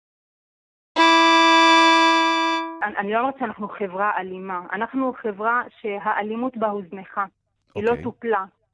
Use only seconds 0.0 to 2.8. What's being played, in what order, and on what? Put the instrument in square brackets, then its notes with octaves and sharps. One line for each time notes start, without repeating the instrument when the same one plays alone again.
[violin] E4 D6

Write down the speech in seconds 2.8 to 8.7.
אני לא אומרת שאנחנו חברה אלימה, אנחנו חברה שהאלימות בה הוזנחה, okay. היא לא אוקיי. טופלה.